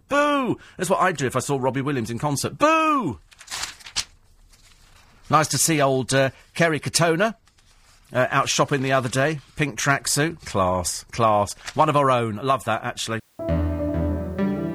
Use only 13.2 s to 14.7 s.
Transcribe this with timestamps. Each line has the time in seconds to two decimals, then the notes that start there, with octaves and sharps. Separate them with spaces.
13.39 E4
13.49 E2 D4
13.79 D4
13.88 E4
13.94 E2 D4
14.09 F#3
14.38 D3 G3
14.57 E3